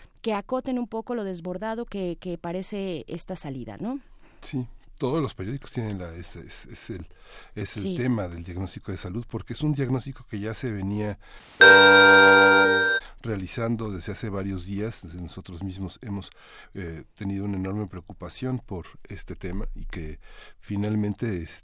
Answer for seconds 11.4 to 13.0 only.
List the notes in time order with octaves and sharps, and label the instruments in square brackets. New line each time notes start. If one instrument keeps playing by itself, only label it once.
[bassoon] G2 [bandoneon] A#4 [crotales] G6